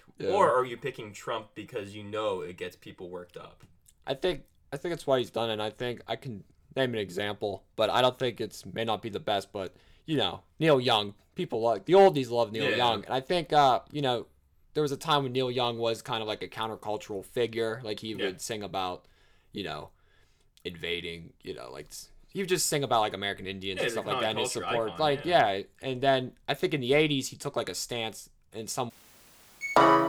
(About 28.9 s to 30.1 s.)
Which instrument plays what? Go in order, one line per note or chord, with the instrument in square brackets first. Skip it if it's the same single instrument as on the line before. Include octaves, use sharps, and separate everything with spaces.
[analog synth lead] C#7
[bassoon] C#3 [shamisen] E3 [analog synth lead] B5